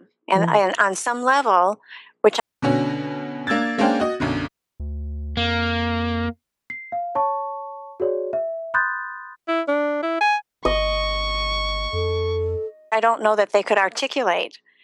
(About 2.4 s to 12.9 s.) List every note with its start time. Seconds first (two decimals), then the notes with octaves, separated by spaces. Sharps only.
2.62 B2 D3 C#4 F#4
3.47 A#3 D4 E6 G#6 A6
3.78 G#3 A#3 C#4 D4 C5 G5
4.00 F#4 D#5
4.20 B1 F#2 D3
4.80 D2
5.37 F2 A#3
6.70 C7
6.92 F5
7.15 C#5 A5 C#6
8.00 F#4 G#4 C#5 D5
8.33 E5
8.74 B5 C6 D#6 F#6 G6 A6
9.48 E4
9.68 D4
10.03 E4
10.21 G#5
10.65 G1 D#5 C#6
11.93 F2 A4